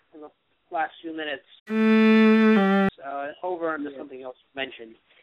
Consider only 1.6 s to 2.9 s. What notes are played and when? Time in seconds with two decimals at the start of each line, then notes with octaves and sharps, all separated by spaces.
1.72 A3
2.56 G3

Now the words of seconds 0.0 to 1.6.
in the last few minutes